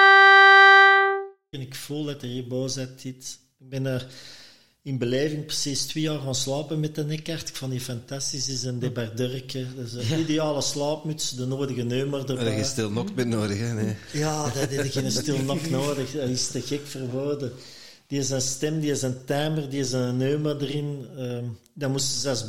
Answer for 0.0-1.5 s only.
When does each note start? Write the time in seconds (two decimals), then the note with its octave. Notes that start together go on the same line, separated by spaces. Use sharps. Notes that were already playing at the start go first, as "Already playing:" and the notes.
Already playing: G4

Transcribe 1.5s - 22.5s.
en ik voel dat er hier boosheid zit. Ik ben er in beleving precies twee jaar gaan slapen met de Eckhart. Ik vond die fantastisch. is een debardeurke. Dat is een ideale slaapmuts, de nodige nummer erbij. Dat je stil nok bent nodig, hè? Nee. Ja, dat heb ik stil nok nodig. Dat is te gek verwoorden. die is een stem, die is een timer, die is een neuma erin. ehm dat moesten ze als